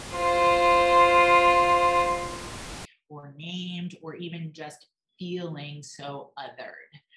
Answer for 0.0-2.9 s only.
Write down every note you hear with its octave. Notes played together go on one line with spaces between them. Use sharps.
F4 C5